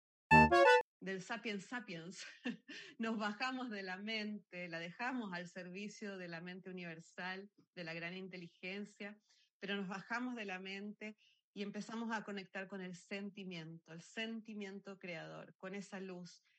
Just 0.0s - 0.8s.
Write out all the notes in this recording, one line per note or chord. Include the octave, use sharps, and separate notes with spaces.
D#2 A5
F4 C#5
B4 A5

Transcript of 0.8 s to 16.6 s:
del sapiens sapiens. Nos bajamos de la mente, la dejamos al servicio de la mente universal, de la gran inteligencia, pero nos bajamos de la mente y empezamos a conectar con el sentimiento, el sentimiento creador, con esa luz.